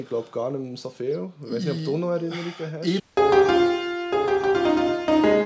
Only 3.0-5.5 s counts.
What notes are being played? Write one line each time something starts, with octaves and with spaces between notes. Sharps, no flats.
G#4
G4
F4
G#4
G4
G4
F4
D#4
F4
D#4
G#3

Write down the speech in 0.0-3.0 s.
Ich glaube gar nicht so viel. Ich weiß nicht, ob du noch Erinnerungen hast. Ich